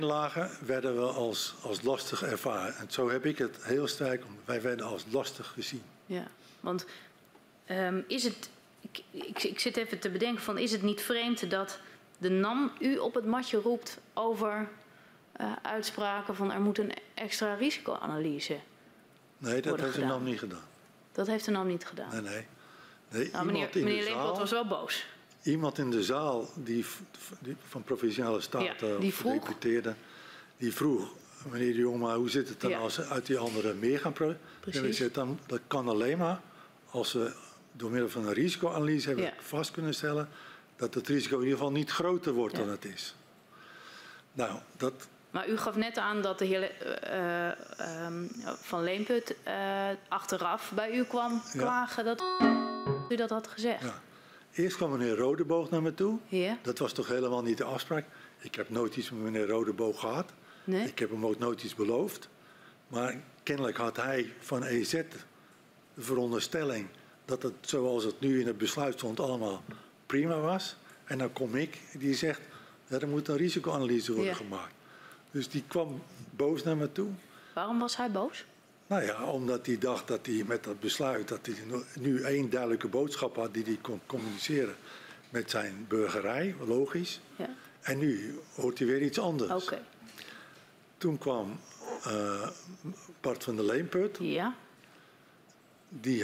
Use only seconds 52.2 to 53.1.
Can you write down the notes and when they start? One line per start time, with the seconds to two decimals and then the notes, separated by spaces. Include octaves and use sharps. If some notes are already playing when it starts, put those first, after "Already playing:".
Already playing: F#4
52.40 A#3 C#4 G#4 D#5
52.86 C#3